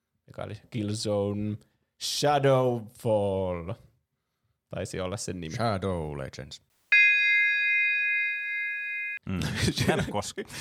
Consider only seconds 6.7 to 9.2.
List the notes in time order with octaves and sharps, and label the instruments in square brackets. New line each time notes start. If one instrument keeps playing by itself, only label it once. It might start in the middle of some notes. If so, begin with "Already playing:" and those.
[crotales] G#6 C7 D#7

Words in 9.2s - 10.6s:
Mm. Mä en ole koskaan.